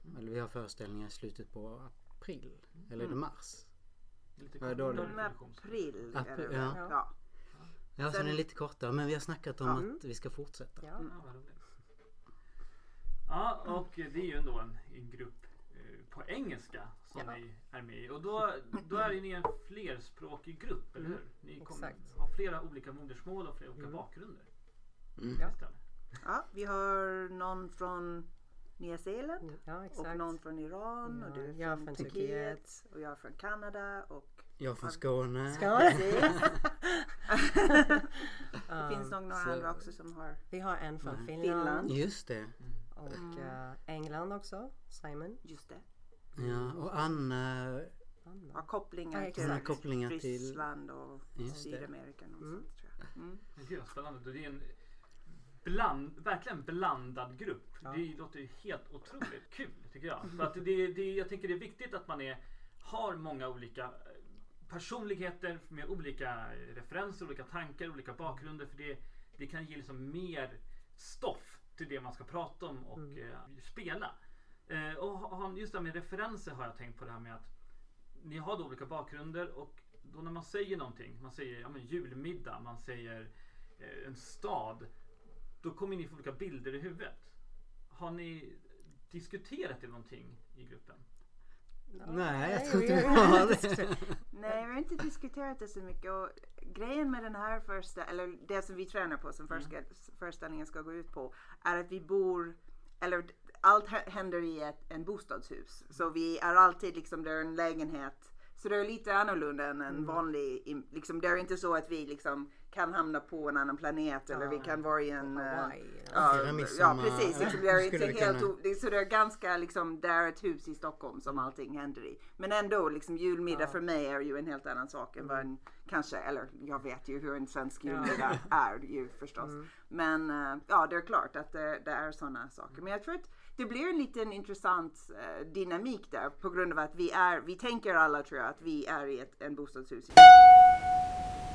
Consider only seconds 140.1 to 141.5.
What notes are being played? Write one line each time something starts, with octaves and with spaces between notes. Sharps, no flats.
F#5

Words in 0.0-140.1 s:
Eller vi har föreställningar i slutet på april. Eller är det mars? Lite Vad är då? De är april. April, är det ja. ja. Ja, så Sen- den är lite kortare. Men vi har snackat om att vi ska fortsätta. Ja. Ja. Ja, och det är ju ändå en, en grupp eh, på engelska som Ja. ni är med i. Och då, då är ni en flerspråkig grupp, eller hur? Ni kommer Exakt. ha flera olika modersmål och flera olika bakgrunder. Ja. Det stämmer. ja, vi har någon från Nya Zeeland. ja, Och någon från Iran och Ja, du är jag är från från Turkiet. Och jag är från Kanada och Jag är från Skåne. Precis. Det finns nog några så- andra också som har Vi har en från Nej. Finland. Finland. Just det. Och eh, England också. Simon. just det. Ja, och Anna Anna. Har kopplingar Ja, till kopplingar till- Ryssland och. Sydamerika någonstans tror jag. Mm. Det är en bland, verkligen blandad grupp. Ja. Det låter ju helt otroligt kul tycker jag. För att det, det, jag tänker det är viktigt att man är, har många olika eh, personligheter med olika referenser, olika tankar, olika bakgrunder. För det, det kan ge liksom mer stoff till det man ska prata om och eh, spela. Eh, och just det här med referenser har jag tänkt på det här med att ni har då olika bakgrunder och då när man säger någonting, man säger ja, men julmiddag, man säger eh, en stad, då kommer ni få olika bilder i huvudet. Har ni diskuterat det någonting i gruppen? Nej, jag Nej, tror vi inte vi har- det. Nej, vi har inte diskuterat det så mycket. Och grejen med den här första, eller det som vi tränar på som första, föreställningen ska gå ut på, är att vi bor, eller allt hä- händer i ett en bostadshus. Så vi är alltid liksom, det är en lägenhet. Så det är lite annorlunda än en vanlig, im- liksom, det är inte så att vi liksom kan hamna på en annan planet eller vi kan vara i en... eh, Hawaii. Ja, ja midsommar. precis. Liksom, det är inte helt kunna- det, så det är ganska liksom, det är ett hus i Stockholm som allting händer i. Men ändå, liksom, julmiddag för mig är ju en helt annan sak än vad en kanske, eller jag vet ju hur en svensk julmiddag är ju förstås. Men eh, ja, det är klart att det, det är sådana saker. Men jag tror att det blir en liten intressant eh, dynamik där på grund av att vi är, vi tänker alla tror jag att vi är i ett en bostadshus